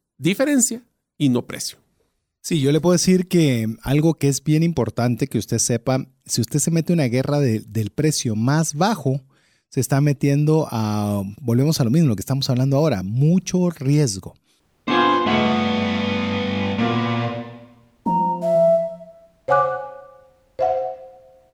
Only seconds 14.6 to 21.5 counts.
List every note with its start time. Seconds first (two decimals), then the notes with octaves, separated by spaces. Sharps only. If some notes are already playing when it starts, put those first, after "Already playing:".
14.88 B3 C4 D4 F4 A4 C5 G#5
15.26 G2 G#3 A3 B3 E5 F#5
16.78 A#2 A#3 B3
18.06 F3 A#5
18.42 E5
19.48 C5 C#5 F#5 G#5 D6 F#6
20.59 C5 E5 F#5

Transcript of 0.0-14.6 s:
diferencia y no precio. Sí, yo le puedo decir que algo que es bien importante que usted sepa, si usted se mete en una guerra del precio más bajo, se está metiendo a, volvemos a lo mismo, lo que estamos hablando ahora, mucho riesgo,